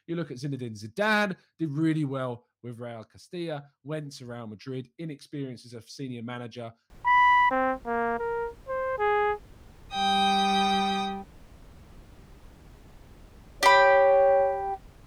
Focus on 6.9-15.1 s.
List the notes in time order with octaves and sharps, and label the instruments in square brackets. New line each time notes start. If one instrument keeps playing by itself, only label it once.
[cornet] B5
C4
A#3
A#4
C5
G#4
[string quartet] G3 G5 D#6
[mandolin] G4 B5 [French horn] C#5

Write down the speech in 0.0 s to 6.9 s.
You look at Zinedine Zidane, did really well with Real Castilla, went to Real Madrid, inexperienced as a senior manager,